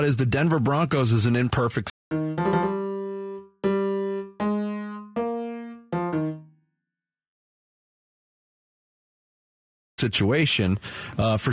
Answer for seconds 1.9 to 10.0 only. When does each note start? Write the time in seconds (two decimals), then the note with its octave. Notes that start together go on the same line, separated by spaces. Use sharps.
2.11 D#3
2.38 F3
2.45 G3
2.53 F3
2.63 G3
3.64 G3
4.40 G#3
5.16 A#3
5.92 F3
6.13 D#3